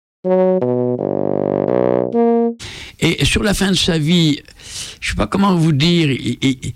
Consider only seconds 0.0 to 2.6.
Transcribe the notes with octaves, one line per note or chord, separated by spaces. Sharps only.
F#3
B2
G1
B1
A#3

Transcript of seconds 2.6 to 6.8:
Et sur la fin de sa vie, je sais pas comment vous dire, il,